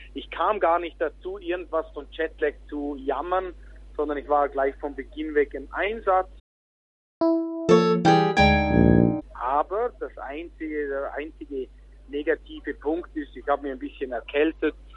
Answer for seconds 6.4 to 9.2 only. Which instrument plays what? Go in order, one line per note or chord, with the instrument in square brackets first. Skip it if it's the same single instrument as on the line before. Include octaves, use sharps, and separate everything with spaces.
[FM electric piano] E4
[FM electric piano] F3 A#3 [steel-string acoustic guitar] A4 C#5
[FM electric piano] E3 G5 [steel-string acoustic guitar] G3 G4 G#4
[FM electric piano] D2 G#3 G#6 [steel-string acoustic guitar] D3 D#4 G5
[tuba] A#1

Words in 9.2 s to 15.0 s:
Aber das einzige, der einzige negative Punkt ist, ich habe mir ein bisschen erkältet.